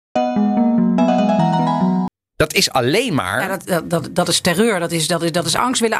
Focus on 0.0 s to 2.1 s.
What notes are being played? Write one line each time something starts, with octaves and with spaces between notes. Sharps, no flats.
B3 D#5 F#5
G#3
A#3
F#3
B3 E5 G#5
D#5 F#5
G#3 D#5 F#5
E5 G#5
E3 F#5 A#5
F#5 A#5
B3
G#5 B5
F#3